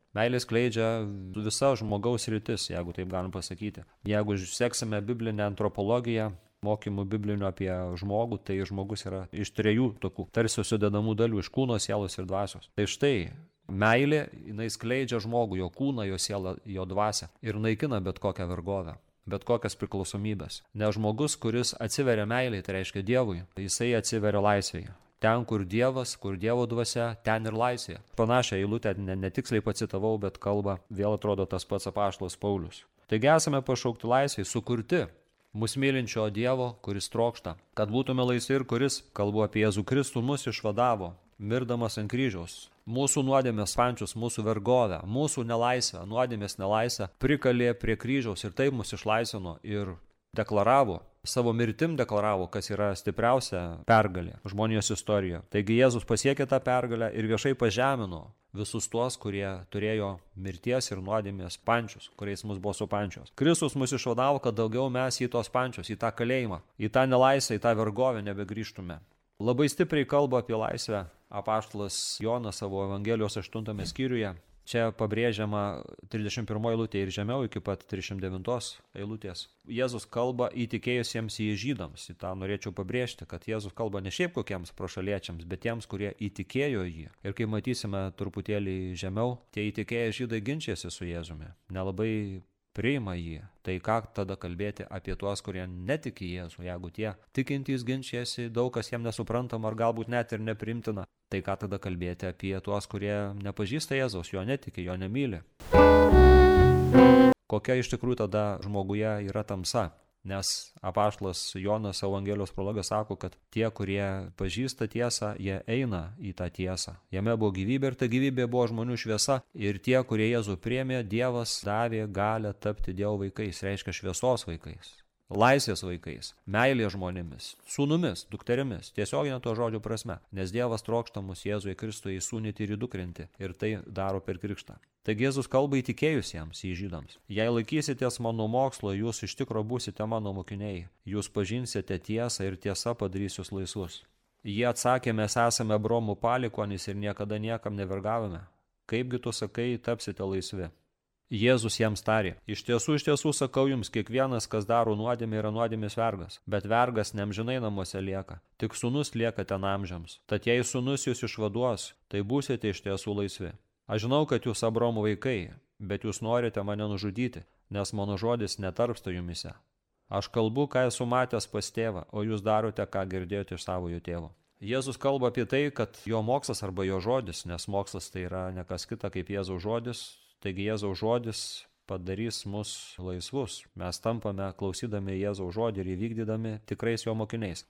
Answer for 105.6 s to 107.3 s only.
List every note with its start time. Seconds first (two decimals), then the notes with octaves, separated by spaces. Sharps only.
105.74 D#2 G#3 D4 B4
106.12 C2 A3 F#4
106.57 E2 C3
106.94 B2 B3 C4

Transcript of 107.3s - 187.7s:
Kokia iš tikrųjų tada žmoguje yra tamsa? Nes apaštlas Jonas Evangelijos prologas sako, kad tie, kurie pažįsta tiesą, jie eina į tą tiesą. Jame buvo gyvybė ir ta gyvybė buvo žmonių šviesa. Ir tie, kurie Jėzų priemė, Dievas davė galę tapti Dievo vaikais, reiškia šviesos vaikais laisvės vaikais, meilė žmonėmis, sūnumis, dukterimis, tiesioginė to žodžio prasme, nes Dievas trokšta mus Jėzuje Kristuje įsūnyti ir įdukrinti ir tai daro per krikštą. Taigi Jėzus kalba įtikėjusiems į žydams. Jei laikysitės mano mokslo, jūs iš tikro būsite mano mokiniai, jūs pažinsite tiesą ir tiesa padarys jūs laisvus. Jie atsakė, mes esame bromų palikonys ir niekada niekam nevergavome. Kaipgi tu sakai, tapsite laisvi? Jėzus jiems tarė, iš tiesų, iš tiesų sakau jums, kiekvienas, kas daro nuodėmę, yra nuodėmės vergas, bet vergas nemžinai namuose lieka, tik sunus lieka ten amžiams. Tad jei sunus jūs išvaduos, tai būsite iš tiesų laisvi. Aš žinau, kad jūs Abromo vaikai, bet jūs norite mane nužudyti, nes mano žodis netarpsta jumise. Aš kalbu, ką esu matęs pas tėvą, o jūs darote, ką girdėjote iš savojo tėvo. Jėzus kalba apie tai, kad jo mokslas arba jo žodis, nes mokslas tai yra nekas kita kaip Jėzaus žodis, Taigi Jėzaus žodis padarys mus laisvus. Mes tampame klausydami Jėzaus žodį ir įvykdydami tikrais jo mokiniais.